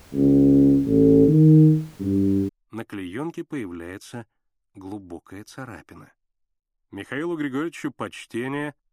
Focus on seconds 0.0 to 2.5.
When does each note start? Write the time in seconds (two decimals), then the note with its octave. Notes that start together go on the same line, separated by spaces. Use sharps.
0.13 C#2
0.85 A1
1.27 D#3
2.00 G2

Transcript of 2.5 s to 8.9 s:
На клеенке появляется глубокая царапина. «Михаилу Григорьевичу почтение!»—